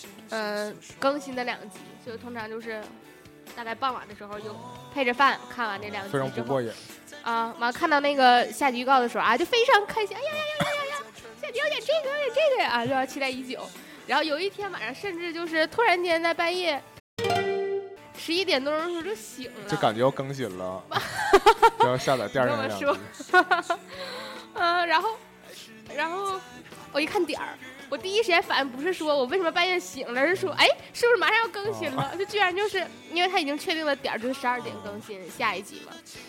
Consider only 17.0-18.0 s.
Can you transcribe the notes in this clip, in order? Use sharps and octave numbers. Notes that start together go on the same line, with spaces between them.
A#4
G4
F5
G4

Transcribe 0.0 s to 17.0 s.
嗯、更新的两集，就通常就是大概傍晚的时候就配着饭看完这两集非常不过瘾。啊，完看到那个下集预告的时候啊，就非常开心，哎呀呀呀呀呀呀，下集要演这个，要演这个呀，就要？期待已久。然后有一天晚上，甚至就是突然间在半夜